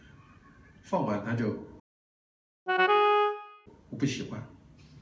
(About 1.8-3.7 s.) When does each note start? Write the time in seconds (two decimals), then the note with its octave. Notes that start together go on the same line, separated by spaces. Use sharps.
2.68 F#4
2.78 F#4
2.88 G#4